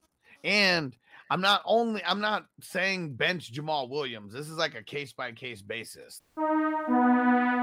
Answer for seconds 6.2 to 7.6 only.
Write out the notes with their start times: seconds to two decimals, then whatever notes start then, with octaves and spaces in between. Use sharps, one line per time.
6.37 D#4
6.87 B3